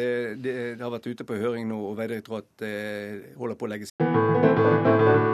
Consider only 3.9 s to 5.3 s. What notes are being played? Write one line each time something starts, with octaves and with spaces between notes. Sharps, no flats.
E3 B3
A2
E3
B3
E3 A3 C4
A2
B3 D4
E3
A2 C4 E4
A2
D4 F#4
A2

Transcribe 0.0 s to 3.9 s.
Det, det, det, har vært ute på høring nå, og Vegdirektoratet eh, holder på å legge